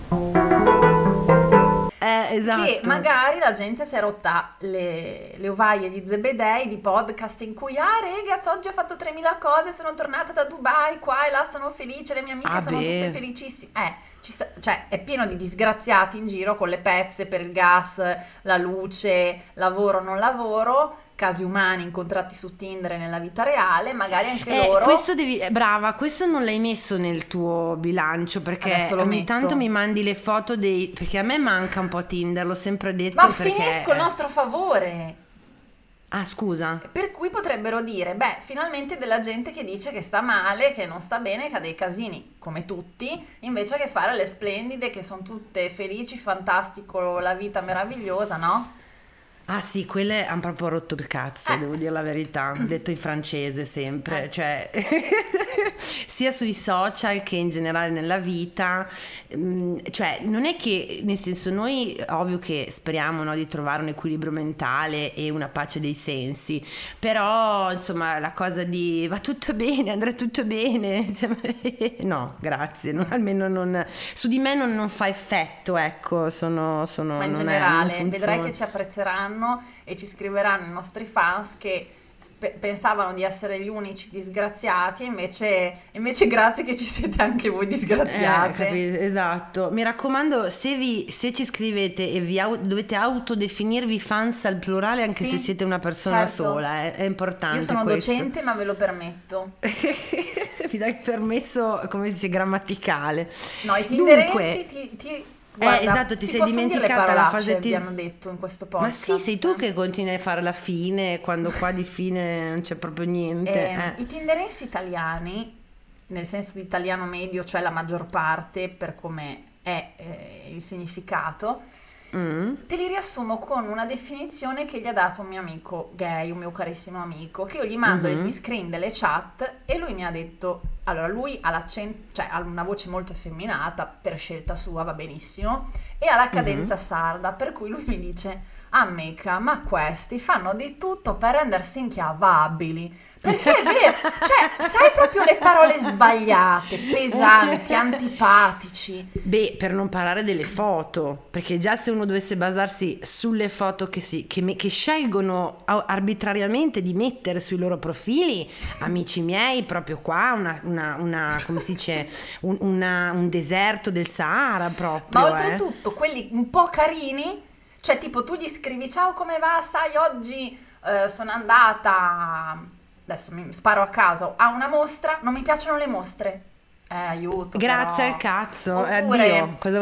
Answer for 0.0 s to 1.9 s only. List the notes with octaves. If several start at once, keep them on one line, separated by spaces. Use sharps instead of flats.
F3
F3 E4 F#4
E4 F#4
G#3
A4 B4
E3 A4 B4
G3
E3 A#4 C5
G3 A4 B4